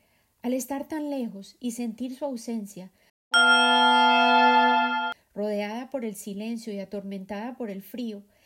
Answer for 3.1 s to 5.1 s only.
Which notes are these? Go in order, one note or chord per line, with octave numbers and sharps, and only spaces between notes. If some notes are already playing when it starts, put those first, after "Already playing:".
B3 F5 A5 F6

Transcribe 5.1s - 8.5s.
rodeada por el silencio y atormentada por el frío,